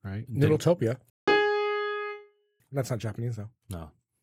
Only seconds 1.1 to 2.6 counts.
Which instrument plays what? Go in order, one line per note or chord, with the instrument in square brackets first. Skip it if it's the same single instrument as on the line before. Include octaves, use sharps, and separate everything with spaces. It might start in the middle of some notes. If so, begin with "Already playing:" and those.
[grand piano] G#4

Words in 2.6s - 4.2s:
That's not Japanese though. No,